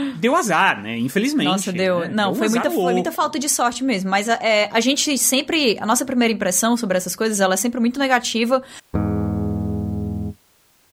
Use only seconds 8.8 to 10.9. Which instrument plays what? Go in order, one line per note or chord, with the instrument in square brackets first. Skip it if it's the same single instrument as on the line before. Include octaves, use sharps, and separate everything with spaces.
[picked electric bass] E2 G#2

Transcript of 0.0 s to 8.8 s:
deu azar, né? Infelizmente. Nossa, deu. né? Não, Deu foi, muita, foi muita falta de sorte mesmo. Mas é, a gente sempre. A nossa primeira impressão sobre essas coisas, ela é sempre muito negativa